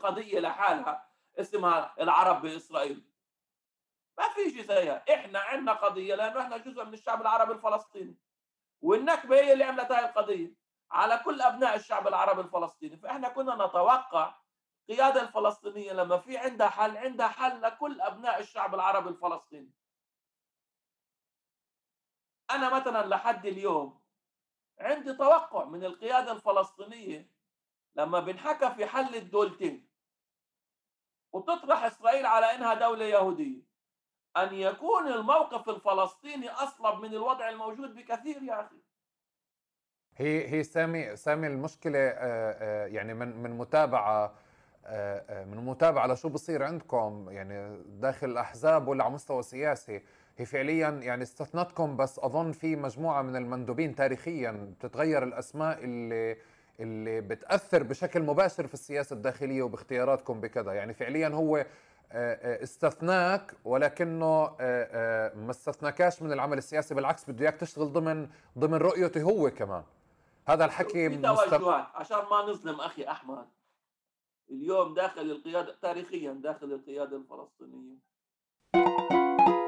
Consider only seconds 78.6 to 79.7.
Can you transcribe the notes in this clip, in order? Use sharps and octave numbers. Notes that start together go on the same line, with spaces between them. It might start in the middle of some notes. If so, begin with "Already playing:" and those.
F4 B4 F#5
A#5
A#5
C#4 F4 B4 F#5
G#5
F4 G#4 B4 A#5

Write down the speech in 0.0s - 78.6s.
قضية لحالها اسمها العرب بإسرائيل. ما في شيء زيها، إحنا عندنا قضية لأنه إحنا جزء من الشعب العربي الفلسطيني. والنكبة هي اللي عملت هاي القضية على كل أبناء الشعب العربي الفلسطيني، فإحنا كنا نتوقع القياده الفلسطينية لما في عندها حل عندها حل لكل أبناء الشعب العربي الفلسطيني. أنا مثلا لحد اليوم عندي توقع من القيادة الفلسطينية لما بنحكى في حل الدولتين وتطرح إسرائيل على إنها دولة يهودية أن يكون الموقف الفلسطيني أصلب من الوضع الموجود بكثير يا أخي. هي هي سامي سامي المشكلة آه، آه، يعني من من متابعة آه، من متابعة لشو بصير عندكم يعني داخل الأحزاب ولا على مستوى سياسي. هي فعليا يعني استثنتكم بس أظن في مجموعة من المندوبين تاريخيا بتتغير الأسماء اللي اللي بتأثر بشكل مباشر في السياسة الداخلية وباختياراتكم بكذا. يعني فعليا هو آه، آه، استثناك ولكنه آه، ما استثناكاش من العمل السياسي بالعكس بده إياك تشتغل ضمن ضمن رؤيته هو كمان. هذا الحكي في. توجهات عشان ما نظلم أخي أحمد. اليوم داخل القيادة تاريخيا داخل القيادة الفلسطينية.